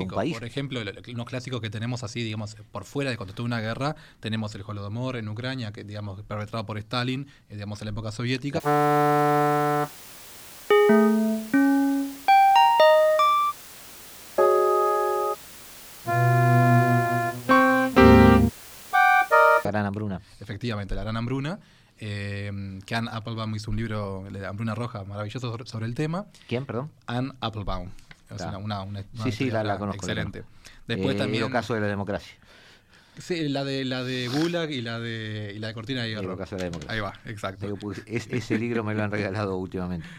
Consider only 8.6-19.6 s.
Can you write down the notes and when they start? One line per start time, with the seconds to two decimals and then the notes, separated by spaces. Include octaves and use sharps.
8.65 D3
10.70 G#4
10.89 A3
11.54 C#4
12.28 G5
12.56 A#5
12.80 D#5
13.19 D6
14.38 F#4 G#4 C#5 D#5
16.07 B2 F4
17.49 C4 C5 G5 C#6
17.96 D2 G#2 A#3 C4 G4 A#4
18.94 F#5 G5 D6
19.31 A#4 D5 D#5